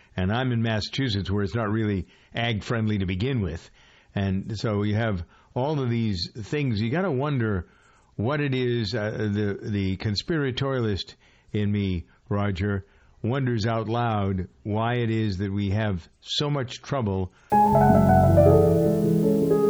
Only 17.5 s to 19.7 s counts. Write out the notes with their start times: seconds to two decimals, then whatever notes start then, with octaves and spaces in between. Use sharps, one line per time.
17.52 G#3 G#5
17.66 A5
17.71 F#1 E5
17.81 F#5
17.89 F#2
17.95 E5
18.09 F#1 F#5
18.23 E3 E5
18.37 D5
18.46 E3 G#4
18.51 A4
18.65 E3
18.85 G#3
19.04 E3
19.22 C#4 A4
19.42 G#3
19.51 G#4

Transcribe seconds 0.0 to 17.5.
And I'm in Massachusetts, where it's not really ag friendly to begin with. And so you have all of these things. You got to wonder what it is. Uh, the the conspiratorialist in me, Roger, wonders out loud why it is that we have so much trouble